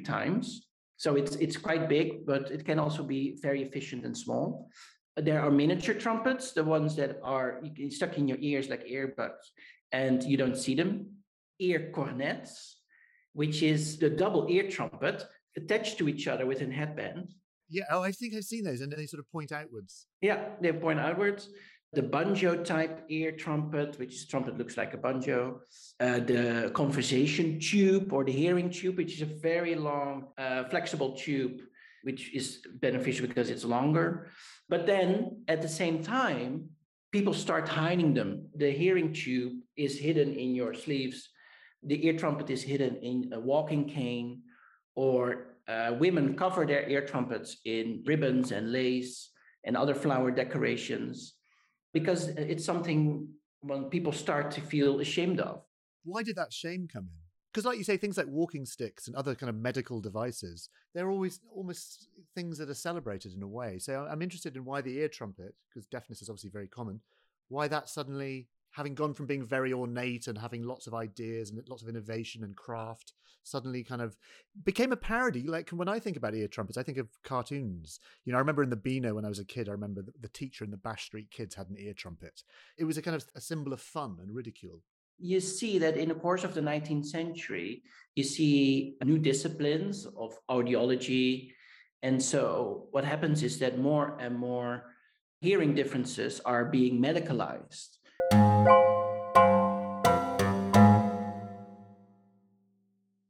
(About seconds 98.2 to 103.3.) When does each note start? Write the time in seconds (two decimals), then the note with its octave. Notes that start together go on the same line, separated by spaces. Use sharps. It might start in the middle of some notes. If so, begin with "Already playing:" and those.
Already playing: C5 F5
98.31 G#2
98.65 C5 F5 G#5 C6
99.35 G2 C5 F5 G#5 C6
100.04 F2 B4 F5 B5
100.39 G2
100.73 G#2 B4 F5 B5